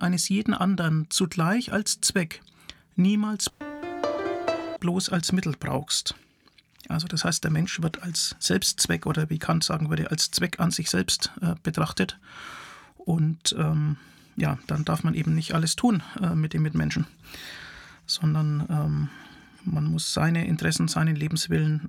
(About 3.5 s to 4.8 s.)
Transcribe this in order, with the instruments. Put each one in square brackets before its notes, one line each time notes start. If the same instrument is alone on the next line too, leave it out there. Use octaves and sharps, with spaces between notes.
[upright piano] D4
F4
[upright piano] E4 [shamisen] D5
[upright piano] G4
F4
[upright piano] E4 [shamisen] E5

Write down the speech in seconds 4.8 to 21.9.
bloß als Mittel brauchst. Also das heißt, der Mensch wird als Selbstzweck oder wie Kant sagen würde, als Zweck an sich selbst äh, betrachtet. Und ähm, ja, dann darf man eben nicht alles tun äh, mit dem Mitmenschen, sondern ähm, man muss seine Interessen, seinen Lebenswillen